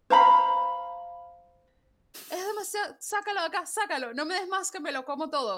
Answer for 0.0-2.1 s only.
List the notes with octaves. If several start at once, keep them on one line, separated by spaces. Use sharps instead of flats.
C5 F5 A#5 B5